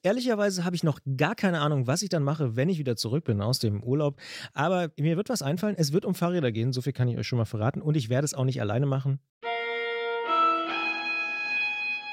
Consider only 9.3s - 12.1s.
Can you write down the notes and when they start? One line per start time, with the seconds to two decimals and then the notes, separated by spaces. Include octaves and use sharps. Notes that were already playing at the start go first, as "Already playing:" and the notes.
9.42 A#4 F5
10.25 E4 E5
10.68 G#5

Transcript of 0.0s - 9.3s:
Ehrlicherweise habe ich noch gar keine Ahnung, was ich dann mache, wenn ich wieder zurück bin aus dem Urlaub. Aber mir wird was einfallen. Es wird um Fahrräder gehen. So viel viel kann ich euch schon mal verraten. Und ich werde es auch nicht alleine machen.